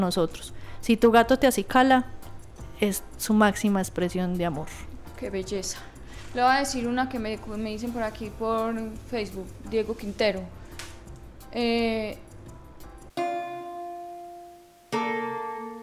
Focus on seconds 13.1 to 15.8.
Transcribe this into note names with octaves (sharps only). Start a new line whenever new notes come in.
F4
A#3 A4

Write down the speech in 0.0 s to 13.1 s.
nosotros. Si tu gato te acicala, es su máxima expresión de amor. Qué belleza. Le voy a decir una que me, me dicen por aquí por Facebook, Diego Quintero. Eh,